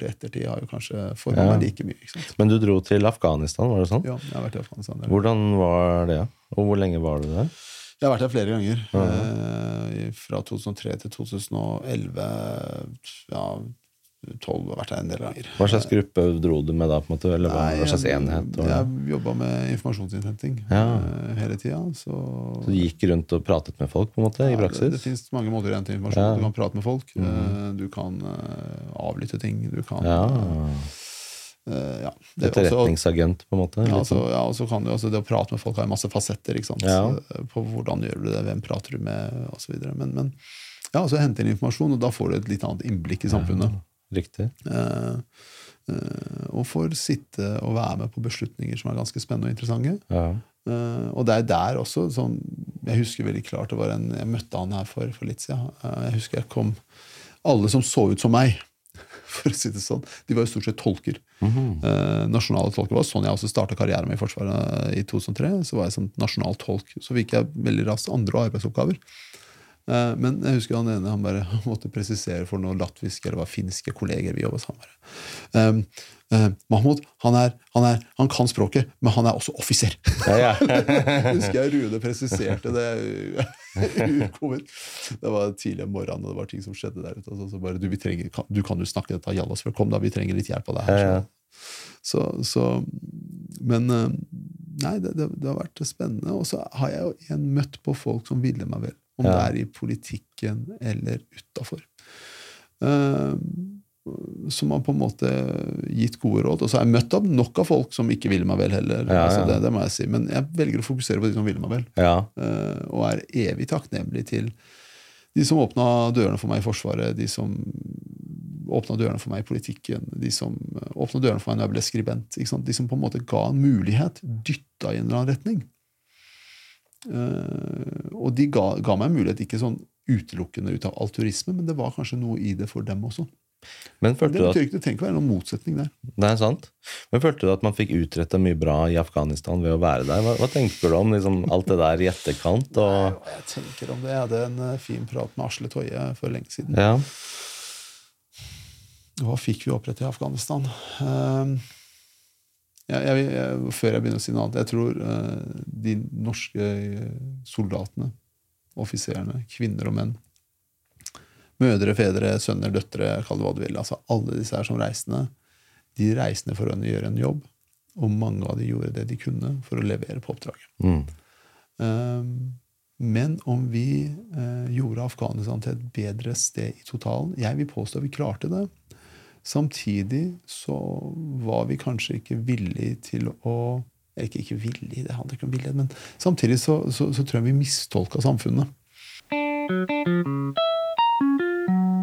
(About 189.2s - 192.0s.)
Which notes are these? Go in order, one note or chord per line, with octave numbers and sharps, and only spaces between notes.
D4
F#3
D4
F3
C#3
E5
A#5
C#4
F4
F#3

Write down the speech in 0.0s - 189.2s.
i ettertid, har jo kanskje forma Ja. meg like mye. Men du dro til Afghanistan, var det sånn? Ja, jeg har vært i Afghanistan. der. Hvordan var det? Og hvor lenge var du der? Jeg har vært der flere ganger. Eh, fra 2003 til 2011. Ja, 12 har vært der en del ganger. Hva slags gruppe dro du med da? på en måte? Eller Nei, hva slags enhet? Og... Jeg jobba med informasjonsinnhenting Ja. eh, hele tida. Så, Så du gikk rundt og pratet med folk på en måte, Ja, det, praksis? det finnes mange måter å hente informasjon. Ja. Du kan prate med folk. mm. Du kan eh, avlytte ting. Du kan Ja. eh, ja. Det, Etterretningsagent, på en måte? ja, litt altså, sånn. ja, og så kan du, altså, det å prate med folk har jo masse fasetter. ikke sant? Ja. Eh, På hvordan gjør du det, hvem prater du med, osv. Men, men ja, altså henter informasjon, og da får du et litt annet innblikk i samfunnet. Riktig. Eh, eh, og får sitte og være med på beslutninger som er ganske spennende og interessante. Ja. Eh, og det er der også sånn, Jeg husker veldig klart det var en, Jeg møtte han her for, for litt siden. Eh, jeg husker jeg kom Alle som så ut som meg, for å si det sånn, de var jo stort sett tolker. Eh, nasjonale tolker var sånn jeg også starta karrieren min i Forsvaret i 2003. Så var jeg sånn nasjonal tolk. Så fikk jeg veldig raskt andre arbeidsoppgaver. Eh, Men jeg husker han ene han bare måtte presisere for noen latviske eller var finske kolleger vi jobbet sammen med. Um, uh, Mahmoud han, er, han, er, han kan språket, men han er også offiser. Ja, ja. husker jeg Rune presiserte det. Det var tidlig om morgenen, og det var ting som skjedde der ute. Altså, så bare, du, vi trenger, kan, du kan jo snakke dette Jallasfjord, kom da, vi trenger litt hjelp av deg her. Ja, ja. Så, så, men eh, nei, det, det, det har vært spennende. Og så har jeg jo igjen møtt på folk som ville meg vel. Om Ja. det er i politikken eller utafor. Uh, som har på en måte gitt gode råd. Og så har jeg møtt opp nok av folk som ikke ville meg vel heller. Ja, Altså, ja. det, det må jeg si. Men jeg velger å fokusere på de som ville meg vel. ja. uh, og er evig takknemlig til de som åpna dørene for meg i Forsvaret, de som åpna dørene for meg i politikken, de som åpna dørene for meg når jeg ble skribent. De som på en måte ga en mulighet, dytta i en eller annen retning. Eh, og de ga, ga meg en mulighet, ikke sånn utelukkende ut av alturisme, men det var kanskje noe i det for dem også. Men Det følte du at betyr ikke det trenger ikke være noen motsetning der. Det er sant. Men følte du at man fikk utretta mye bra i Afghanistan ved å være der? Hva, hva tenker du om liksom, alt det der i etterkant? Og, Hva jeg tenker om det? Jeg hadde en eh, fin prat med Asle Toje for lenge siden. ja. Hva fikk vi opprettet i Afghanistan? Ehm, jeg, jeg, før jeg begynner å si noe annet Jeg tror uh, de norske soldatene, offiserene, kvinner og menn Mødre, fedre, sønner, døtre, kall det hva du vil. altså Alle disse her som reisende. De reisende for å gjøre en jobb, og mange av de gjorde det de kunne for å levere på oppdraget. Mm. Um, men om vi uh, gjorde Afghanistan til et bedre sted i totalen Jeg vil påstå vi klarte det. Samtidig så var vi kanskje ikke villige til å Ikke, ikke villige, det handler ikke om villighet, men samtidig så, så, så tror jeg vi mistolka samfunnet.